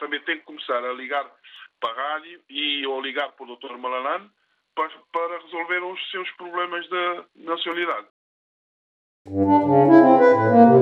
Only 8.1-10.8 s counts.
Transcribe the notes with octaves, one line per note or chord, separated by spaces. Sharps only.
G2
D4
C#3
E4
C4
B4
A2
A#3
C3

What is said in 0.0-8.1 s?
também têm que começar a ligar para a rádio e ou ligar para o Dr. Malalane para, para resolver os seus problemas da nacionalidade.